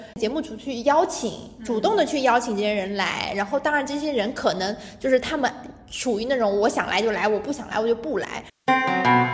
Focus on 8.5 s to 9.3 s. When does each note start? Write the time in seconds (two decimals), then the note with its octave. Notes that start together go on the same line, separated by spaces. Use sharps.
8.68 C4
8.87 F#3
9.05 B2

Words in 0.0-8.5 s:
节目组去邀请，主动的去邀请这些人来，然后当然这些人可能就是他们属于那种我想来就来，我不想来我就不来。